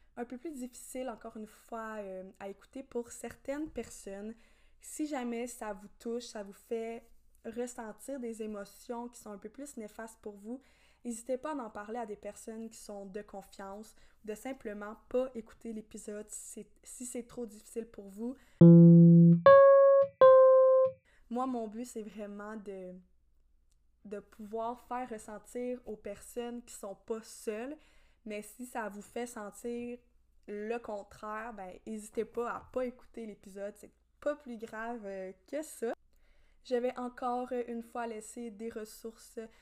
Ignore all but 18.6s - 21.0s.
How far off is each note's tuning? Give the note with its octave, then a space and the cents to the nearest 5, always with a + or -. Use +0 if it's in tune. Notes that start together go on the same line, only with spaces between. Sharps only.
E3 +45
C#5 -10
C5 +0